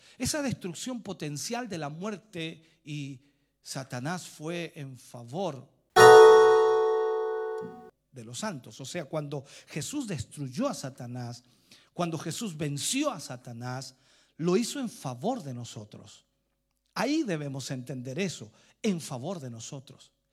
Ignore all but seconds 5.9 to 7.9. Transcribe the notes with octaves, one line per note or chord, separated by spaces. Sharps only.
F#4 A4 B4 D#5 A#5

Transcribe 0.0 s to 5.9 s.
Esa destrucción potencial de la muerte y Satanás fue en favor